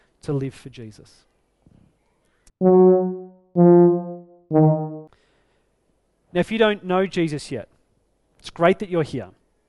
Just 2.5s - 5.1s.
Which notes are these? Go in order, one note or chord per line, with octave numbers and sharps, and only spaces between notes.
F#3
F3
D#3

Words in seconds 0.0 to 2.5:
to live for Jesus.